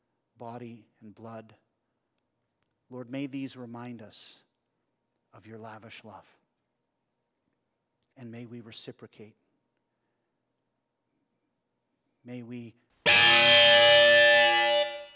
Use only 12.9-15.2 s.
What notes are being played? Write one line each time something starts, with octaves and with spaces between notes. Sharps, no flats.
D5 G#5